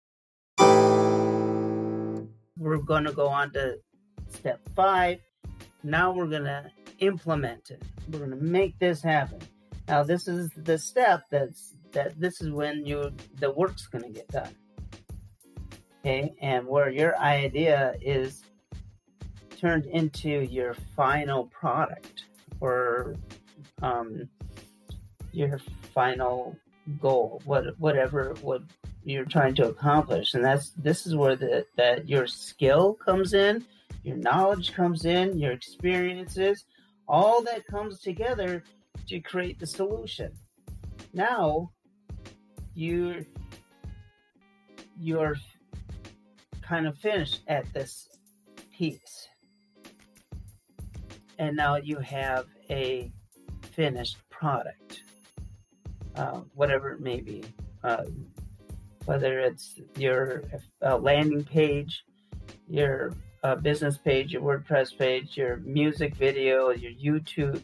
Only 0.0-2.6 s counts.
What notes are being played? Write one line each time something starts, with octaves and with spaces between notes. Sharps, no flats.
A2 E3 D#4 G4 B5 D6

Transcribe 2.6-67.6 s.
we're going to go on to step five. Now we're going to implement it. We're going to make this happen. Now this is the step that's that this is when you the work's going to get done. Okay, and where your idea is turned into your final product or um, your final goal, what, whatever what you're trying to accomplish. And that's this is where the, that your skill comes in, your knowledge comes in, your experiences, all that comes together to create the solution. Now, you you're kind of finished at this piece. And now you have a finished product, uh, whatever it may be. Uh, whether it's your uh, landing page, your uh, business page, your WordPress page, your music video, your YouTube,